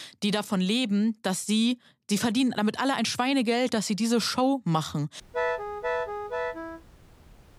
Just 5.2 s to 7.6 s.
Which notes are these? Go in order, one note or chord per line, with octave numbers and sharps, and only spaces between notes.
B4 E5 A5
G#4
B4 E5 A5
G#4
B4 E5 A5
E4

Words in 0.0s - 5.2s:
die davon leben, dass sie Sie verdienen damit alle ein Schweinegeld, dass sie diese Show machen.